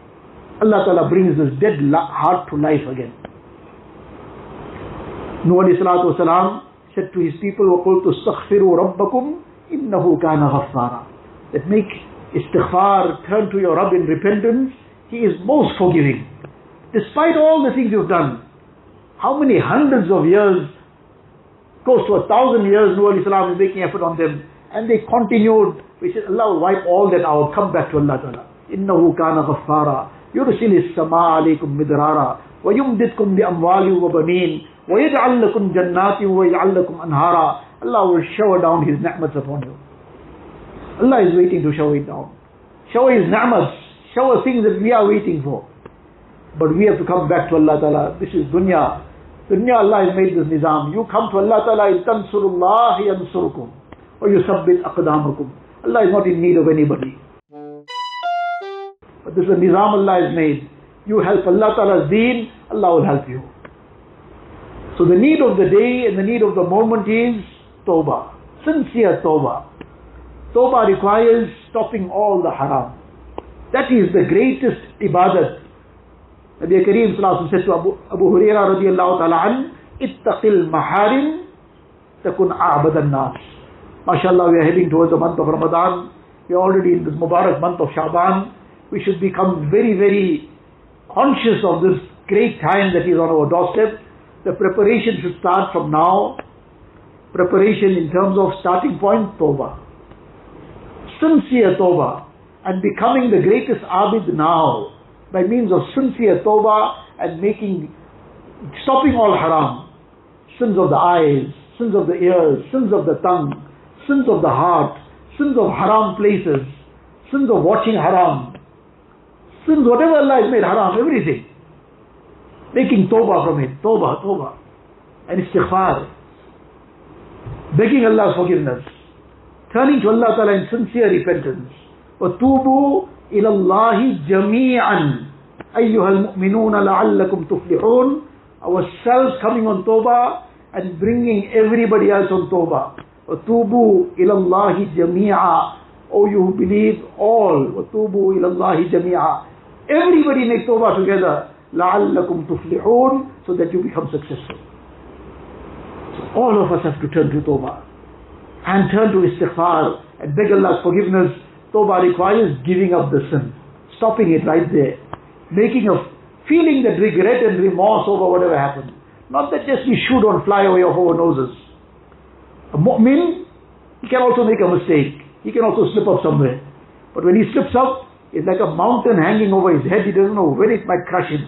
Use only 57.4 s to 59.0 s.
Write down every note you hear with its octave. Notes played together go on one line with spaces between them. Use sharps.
D3
B5
F5
G4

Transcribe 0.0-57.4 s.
Allah Ta'ala brings this dead heart to life again. Nuh alayhi salatu wasalam said to his people, وَقُلْتُ اسْتَغْفِرُوا رَبَّكُمْ إِنَّهُ كَانَ غَفَّارًا That make istighfar, turn to your Rabb in repentance, He is most forgiving. Despite all the things you've done, how many hundreds of years, close to a thousand years, Nuh alayhi salam is making effort on them, and they continued. We said, Allah will wipe all that out, come back to Allah Ta'ala. إِنَّهُ كَانَ غَفَّارًا يرسل السماء عليكم مدرارا ويمددكم بأموال وبنين ويجعل لكم جنات ويجعل لكم أنهارا Allah will shower down His ni'mats upon you. Allah is waiting to shower it down. Shower His ni'mats, shower things that we are waiting for. But we have to come back to Allah Ta'ala. This is dunya. Dunya Allah has made this nizam. You come to Allah Ta'ala, in tansurullah yansurukum. Or you submit aqdamakum. Allah is not in need of anybody.